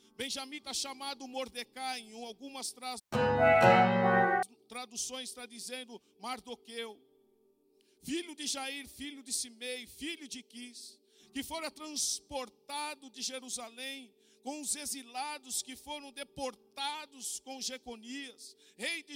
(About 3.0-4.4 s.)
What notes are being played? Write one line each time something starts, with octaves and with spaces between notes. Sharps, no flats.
D2 G#2 B3
E5 F#5 G#5
A#2 F#3 G3
F#4 G4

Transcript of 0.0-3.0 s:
benjamita chamado Mordecai, em algumas